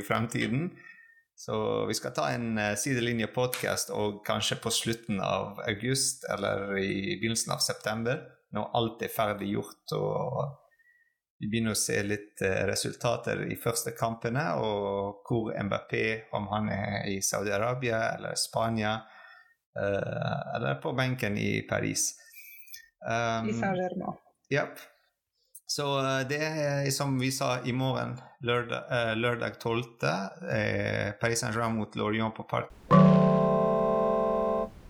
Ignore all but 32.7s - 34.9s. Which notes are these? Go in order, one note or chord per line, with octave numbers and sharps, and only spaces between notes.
D#3 F#3 G3 A3 C5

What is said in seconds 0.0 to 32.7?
fremtiden. Så vi skal ta en uh, sidelinje-podkast og kanskje på slutten av august eller i begynnelsen av september, når alt er ferdig gjort og vi begynner å se litt eh, resultater i første kampene, og hvor MBP, om han er i Saudi-Arabia eller Spania, eh, eller på benken i Paris. Um, I Saint-Germain. Japp. Så eh, det er som vi sa i morgen, lørdag, eh, lørdag 12., eh, Paris Saint-Germain mot Lorient på Parc